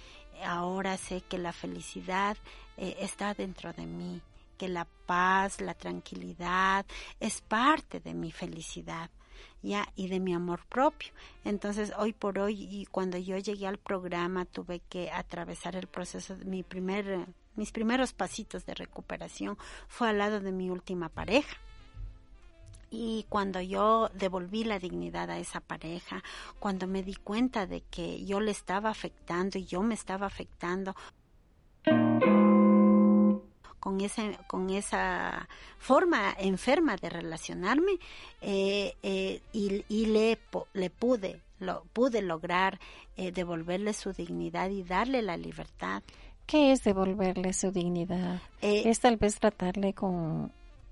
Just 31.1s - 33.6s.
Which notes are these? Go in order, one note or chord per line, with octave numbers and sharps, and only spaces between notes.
A#2 D#4
G#3 E4 F#4 B4 C5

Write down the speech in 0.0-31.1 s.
Ahora sé que la felicidad eh, está dentro de mí, que la paz, la tranquilidad es parte de mi felicidad ya y de mi amor propio. Entonces, hoy por hoy y cuando yo llegué al programa tuve que atravesar el proceso de mi primer mis primeros pasitos de recuperación fue al lado de mi última pareja. Y cuando yo devolví la dignidad a esa pareja, cuando me di cuenta de que yo le estaba afectando y yo me estaba afectando